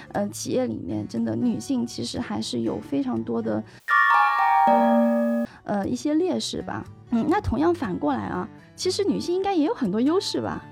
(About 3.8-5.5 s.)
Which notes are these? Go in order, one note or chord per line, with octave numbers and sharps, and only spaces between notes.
C#6 D6 F6 A6 A#6
G#5 A#5
G5
A#3 D5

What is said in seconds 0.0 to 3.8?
呃企业里面。真的，女性其实还是有非常多的，